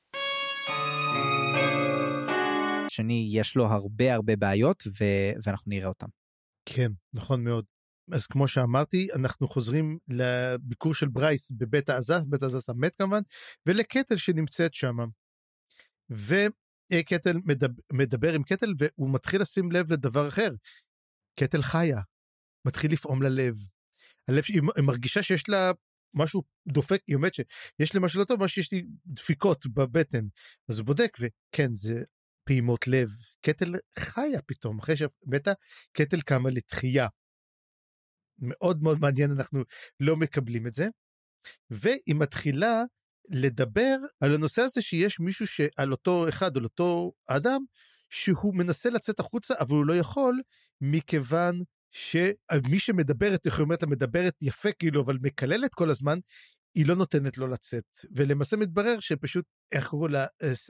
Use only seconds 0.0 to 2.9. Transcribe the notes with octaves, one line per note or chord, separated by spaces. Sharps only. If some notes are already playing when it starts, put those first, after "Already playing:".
C#5
D3 D#6
A#2 C#3
D4 C5 C#5
G#3 D4 F#4